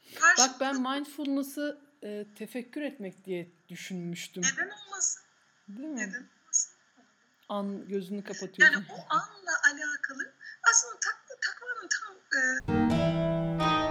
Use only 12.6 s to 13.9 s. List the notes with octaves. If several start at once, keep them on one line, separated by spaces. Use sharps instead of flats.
D#3 A#3
E3 G3 E4
A2 D#4 G4